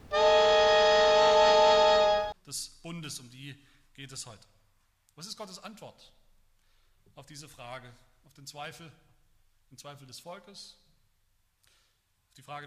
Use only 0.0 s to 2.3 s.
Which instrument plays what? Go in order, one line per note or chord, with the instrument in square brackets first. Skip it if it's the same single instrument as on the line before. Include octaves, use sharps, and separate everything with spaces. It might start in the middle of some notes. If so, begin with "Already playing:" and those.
[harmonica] A4 D#5 G#5